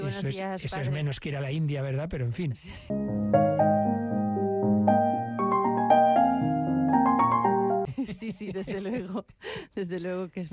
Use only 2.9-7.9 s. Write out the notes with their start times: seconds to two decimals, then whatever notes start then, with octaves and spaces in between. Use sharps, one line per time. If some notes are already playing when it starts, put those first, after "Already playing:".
Already playing: C#2 G#3 D#5
3.08 G#2
3.33 D#3 C#5 F5
3.59 G#2 D#5 G5
3.85 A#3
4.11 G#2
4.36 G3
4.62 G#2
4.87 A#3 D#5 G5
5.13 A#2
5.39 G3 C#6
5.52 C6
5.64 A#2 A#5
5.77 G#5
5.90 A#3 D#5 G5
6.16 F2 F5 G#5
6.41 D#3
6.67 F2
6.88 G#5
6.93 A#3 G5 A#5
7.06 G#5 C6
7.18 A#2 A#5 C#6
7.32 G#5 C6
7.44 G3 G5 A#5
7.70 F5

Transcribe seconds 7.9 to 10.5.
Sí, sí, desde luego. Desde luego que es